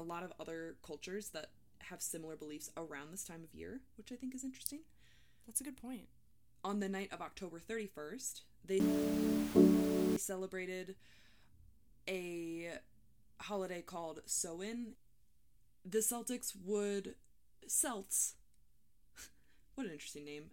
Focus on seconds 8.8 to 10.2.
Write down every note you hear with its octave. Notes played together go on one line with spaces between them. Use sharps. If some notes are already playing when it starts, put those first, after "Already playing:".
Already playing: F#3 A3 D4
F#3 A3 D4 F#4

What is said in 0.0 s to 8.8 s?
lot of other cultures that have similar beliefs around this time of year, which I think is interesting. That's a good point. On the night of October 31st, they